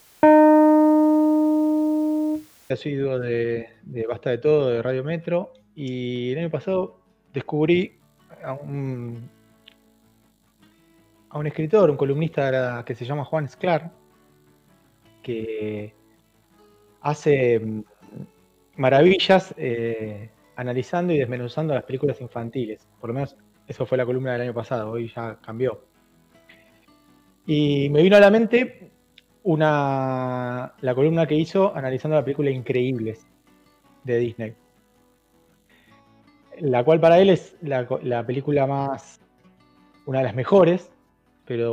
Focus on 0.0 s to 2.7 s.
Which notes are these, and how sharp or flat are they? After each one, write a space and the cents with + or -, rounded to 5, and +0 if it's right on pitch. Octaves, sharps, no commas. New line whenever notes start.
D#4 -25